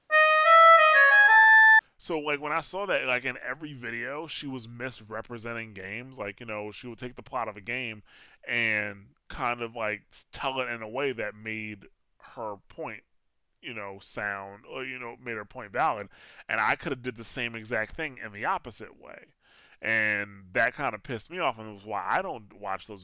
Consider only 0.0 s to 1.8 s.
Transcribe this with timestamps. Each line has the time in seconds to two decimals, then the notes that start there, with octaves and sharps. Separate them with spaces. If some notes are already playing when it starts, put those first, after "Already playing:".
0.12 D#5
0.45 E5
0.78 D#5
0.94 C#5
1.11 G#5
1.29 A5